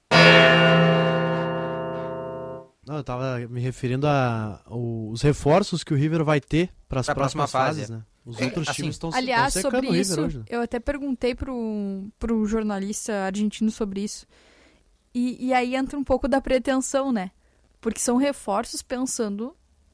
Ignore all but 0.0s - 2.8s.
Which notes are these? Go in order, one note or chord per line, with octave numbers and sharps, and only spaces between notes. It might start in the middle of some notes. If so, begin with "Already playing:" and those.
E2 C3 A#3